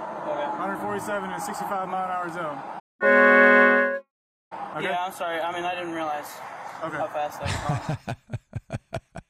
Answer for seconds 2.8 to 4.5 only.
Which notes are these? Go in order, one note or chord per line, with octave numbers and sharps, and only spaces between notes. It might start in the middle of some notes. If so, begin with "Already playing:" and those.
G#3 B3 F#4 C5 C#5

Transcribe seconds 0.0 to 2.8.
Okay. 147 in a 65 mile an hour zone.